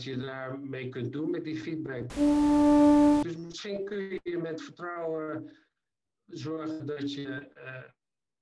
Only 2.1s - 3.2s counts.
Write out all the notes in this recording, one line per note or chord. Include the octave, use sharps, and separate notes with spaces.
D4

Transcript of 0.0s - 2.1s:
je daarmee kunt doen met die feedback.